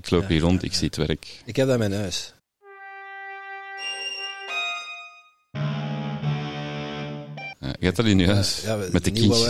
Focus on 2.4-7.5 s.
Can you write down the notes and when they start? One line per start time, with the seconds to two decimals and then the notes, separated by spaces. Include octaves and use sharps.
2.63 G4
3.78 F7
4.17 G4
4.48 F5 D#6
5.55 D2 G#3
6.23 D3 A3 F#4
7.38 G5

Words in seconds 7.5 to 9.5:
Ja, je hebt dat in je huis, Ja, ja, met de in nieuwe kindjes.